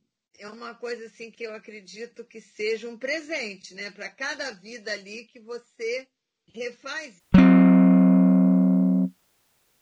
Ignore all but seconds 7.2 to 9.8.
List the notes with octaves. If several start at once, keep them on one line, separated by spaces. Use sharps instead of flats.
F#3 C4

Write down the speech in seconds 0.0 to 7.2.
é uma coisa assim que eu acredito que seja um presente, né, para cada vida ali que você refaz